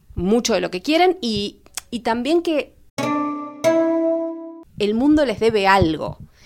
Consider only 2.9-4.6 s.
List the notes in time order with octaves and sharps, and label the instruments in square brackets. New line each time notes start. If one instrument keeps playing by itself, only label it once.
[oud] C#4
D4
E4